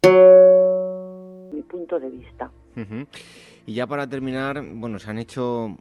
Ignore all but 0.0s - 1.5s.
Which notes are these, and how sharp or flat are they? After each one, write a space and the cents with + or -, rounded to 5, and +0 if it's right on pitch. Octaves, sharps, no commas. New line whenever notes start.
F#3 +5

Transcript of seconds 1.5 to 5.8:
mi punto de vista. Y ya para terminar, bueno, se han hecho